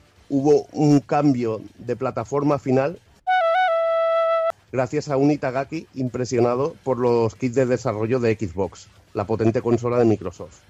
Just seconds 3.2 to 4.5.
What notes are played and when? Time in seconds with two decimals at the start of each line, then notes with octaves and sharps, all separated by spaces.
3.27 F#5
3.41 E5
3.55 F#5
3.68 E5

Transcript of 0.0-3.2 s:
hubo un cambio de plataforma final